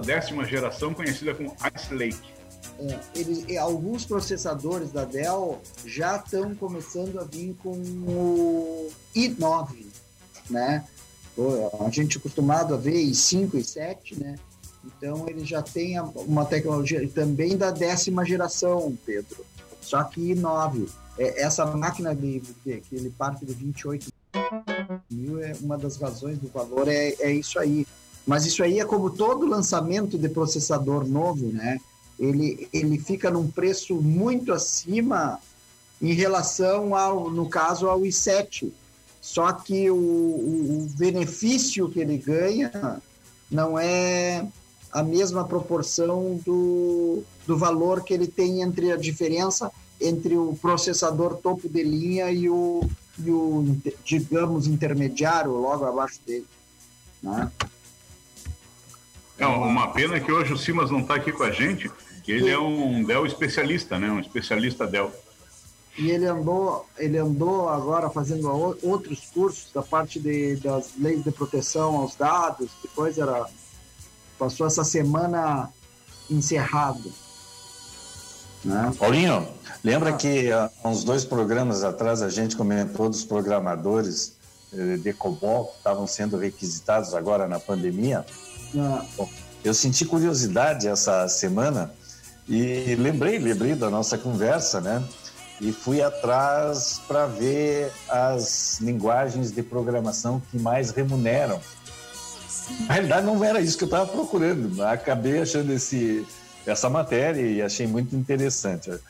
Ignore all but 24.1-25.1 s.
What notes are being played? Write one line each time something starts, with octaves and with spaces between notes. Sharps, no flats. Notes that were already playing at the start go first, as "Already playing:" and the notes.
G3 F#4 B4 E5
A3
G#3 F#4 A4 C#5
G3
F#3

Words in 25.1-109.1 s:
mil é uma das razões do valor é, é isso aí. Mas isso aí é como todo lançamento de processador novo, né? ele, ele fica num preço muito acima em relação ao, no caso, ao i7. Só que o, o, o benefício que ele ganha não é a mesma proporção do, do valor que ele tem entre a diferença entre o processador topo de linha e o, e o digamos, intermediário logo abaixo dele. Né? É uma pena que hoje o Simas não está aqui com a gente, que ele é um Dell especialista, né? Um especialista Dell. E ele andou, ele andou agora fazendo outros cursos da parte de, das leis de proteção aos dados, depois era passou essa semana encerrado. Né? Paulinho, lembra ah. que há uns dois programas atrás a gente comentou dos programadores eh, de COBOL que estavam sendo requisitados agora na pandemia? Ah. Bom, eu senti curiosidade essa semana e lembrei, lembrei da nossa conversa, né? E fui atrás para ver as linguagens de programação que mais remuneram. Na realidade, não era isso que eu estava procurando. Acabei achando esse, essa matéria e achei muito interessante.